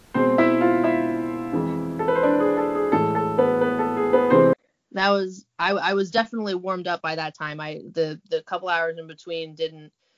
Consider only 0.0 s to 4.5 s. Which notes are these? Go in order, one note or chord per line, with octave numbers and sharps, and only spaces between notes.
B2 G#3 C4 C5
E4 E5
F4 F5
E4 E5
F2 E3 G#3
A4
B4
C5
D4 D5
G#4
A4
G#4
A2 E3 G#3 A4
A4
B3 B4
B3 B4
A4
G#4
B3 B4
C3 E3 G#3 C4 C5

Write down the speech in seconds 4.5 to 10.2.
that was I, I was definitely warmed up by that time. I the the couple hours in between didn't